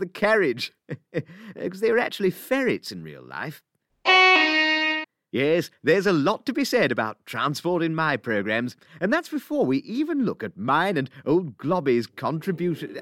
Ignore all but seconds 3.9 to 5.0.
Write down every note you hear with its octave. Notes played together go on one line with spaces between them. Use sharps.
F#4
D#4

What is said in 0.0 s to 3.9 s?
the carriage. Because they were actually ferrets in real life.